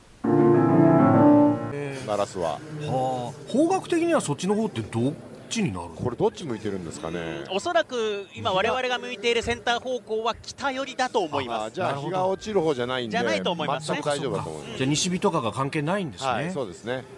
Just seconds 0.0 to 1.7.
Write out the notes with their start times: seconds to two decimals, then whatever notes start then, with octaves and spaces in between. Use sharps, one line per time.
0.24 A#2 D3 F4
0.39 A#2 D3
0.54 C3 E3
0.69 D3 F3 E4
0.84 C3 E3
0.99 A2 C3
1.13 A#2 D4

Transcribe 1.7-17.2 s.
ガラスは。はあ。方角的にはそっちの方ってどっちになるの？これ、どっち向いてるんですかね？おそらく今、我々が向いているセンター方向は北寄りだと思います。あじゃあ、日が落ちる方じゃないんで、じゃないと思いますね。全く大丈夫だと思います。じゃあ西日とかが関係ないんですね、はい、そうですね。